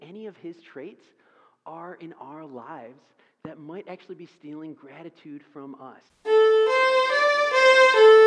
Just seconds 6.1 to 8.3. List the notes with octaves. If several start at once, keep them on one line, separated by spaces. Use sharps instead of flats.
A4
C5
D5
C5
A4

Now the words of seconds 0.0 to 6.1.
any of his traits are in our lives that might actually be stealing gratitude from us.